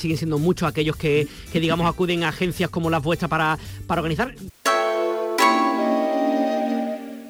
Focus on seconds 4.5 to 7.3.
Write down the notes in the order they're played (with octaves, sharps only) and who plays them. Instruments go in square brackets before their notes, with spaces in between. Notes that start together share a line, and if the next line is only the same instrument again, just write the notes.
[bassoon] A3 [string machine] F4 B4 [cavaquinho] C#5 E5 G5
[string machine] A#3 C#4 D4 [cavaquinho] E4 C#5 C#6 [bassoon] G4
[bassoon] G4 [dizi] D#5